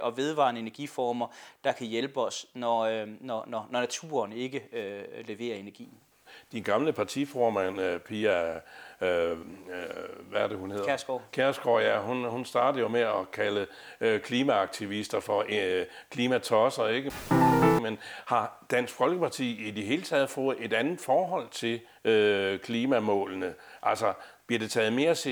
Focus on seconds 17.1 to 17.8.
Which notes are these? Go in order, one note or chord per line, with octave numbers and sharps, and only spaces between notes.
C3 E3
A5
A#4
E3 A4